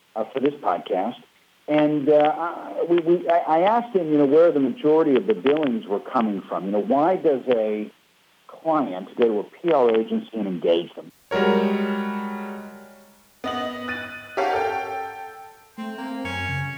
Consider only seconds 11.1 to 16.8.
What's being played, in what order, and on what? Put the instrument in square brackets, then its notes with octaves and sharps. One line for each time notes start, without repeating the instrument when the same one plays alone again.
[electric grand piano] G3 G#3 F#4 A#4 C#5
[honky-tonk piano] B3 D#5 F#7
F#6 A6 D#7
G4 A#4 C#5 F5 F#5 A5
A4 G5
[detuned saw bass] A3 [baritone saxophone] C4
[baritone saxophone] A#3 [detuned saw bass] C4
[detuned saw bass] F#2 [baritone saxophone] C#4
[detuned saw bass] C#3